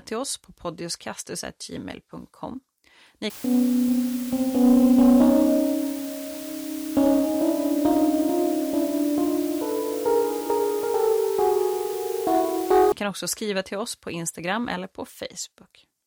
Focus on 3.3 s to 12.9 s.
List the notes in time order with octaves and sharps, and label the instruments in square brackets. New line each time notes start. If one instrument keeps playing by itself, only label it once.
[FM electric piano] B3 C#4
C4
C4
B3 C#4
C4
B3 C#4
C#4 D#4
C#4 D#4
D4 E4
D#4 F4
D#4 F4
D4 E4
D#4 F4
A4 B4
G#4 A#4
G#4 A#4
A#4
G4 A4
F#4 G#4
E4 F#4
F#4 G#4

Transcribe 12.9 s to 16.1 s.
kan också skriva till oss på Instagram eller på Facebook.